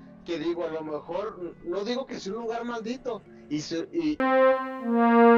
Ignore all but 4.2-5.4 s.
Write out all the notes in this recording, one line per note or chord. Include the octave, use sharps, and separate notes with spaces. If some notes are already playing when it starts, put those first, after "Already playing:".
Already playing: C4
A#3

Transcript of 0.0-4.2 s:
que digo, a lo mejor, no digo que sea un lugar maldito y, se- y,